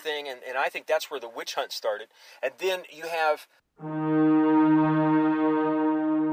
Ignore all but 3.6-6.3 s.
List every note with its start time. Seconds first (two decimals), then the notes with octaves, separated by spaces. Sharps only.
3.84 D#3 D#4